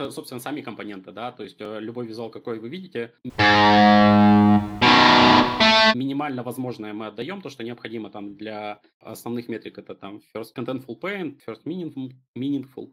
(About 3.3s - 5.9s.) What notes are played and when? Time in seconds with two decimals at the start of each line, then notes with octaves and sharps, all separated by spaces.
3.39 G#2
4.82 B2 D#3
5.60 A3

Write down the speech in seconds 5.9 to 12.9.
минимально возможное мы отдаем, то, что необходимо там для основных метрик, это там first contentful paint, first meaningful, meaningful